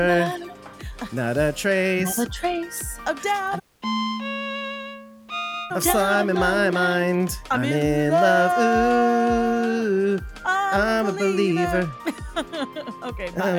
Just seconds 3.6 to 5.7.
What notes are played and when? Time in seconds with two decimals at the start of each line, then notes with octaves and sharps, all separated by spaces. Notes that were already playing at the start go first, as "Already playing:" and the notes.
3.84 A3 C6
4.22 C#5
5.30 F5 D#6